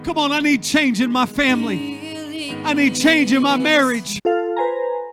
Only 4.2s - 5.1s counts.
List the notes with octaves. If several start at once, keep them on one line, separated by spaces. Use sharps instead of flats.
F4 A4 F5
B4 C5 G#5 A#5